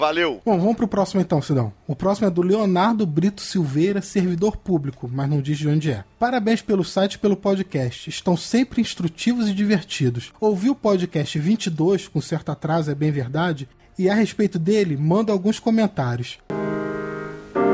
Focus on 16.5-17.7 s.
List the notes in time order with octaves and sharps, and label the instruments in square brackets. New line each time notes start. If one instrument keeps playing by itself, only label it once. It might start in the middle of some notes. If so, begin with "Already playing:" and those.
Already playing: [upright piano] C3 D#3 G#3
C3 G3 A#3 D4 G4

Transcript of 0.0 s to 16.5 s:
Valeu! Bom, vamos pro próximo então, Sidão. O próximo é do Leonardo Brito Silveira, servidor público, mas não diz de onde é. Parabéns pelo site e pelo podcast. Estão sempre instrutivos e divertidos. Ouvi o podcast 22, com certo atraso, é bem verdade, e a respeito dele, manda alguns comentários.